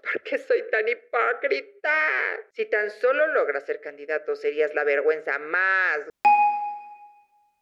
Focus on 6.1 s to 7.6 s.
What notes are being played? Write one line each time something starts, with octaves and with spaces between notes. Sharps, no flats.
G#5